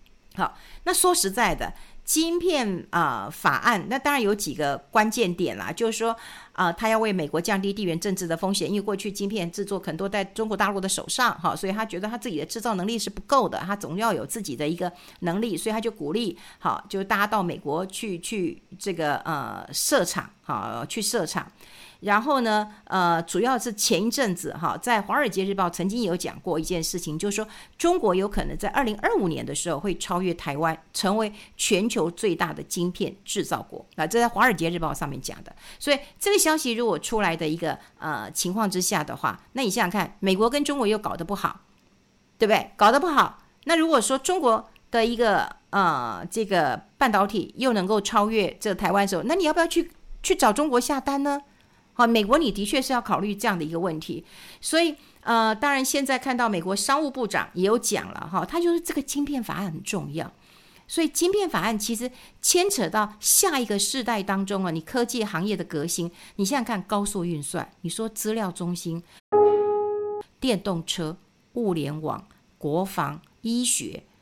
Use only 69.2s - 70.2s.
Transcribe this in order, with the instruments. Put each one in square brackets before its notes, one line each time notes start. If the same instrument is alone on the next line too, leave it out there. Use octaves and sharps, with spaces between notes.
[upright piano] G#4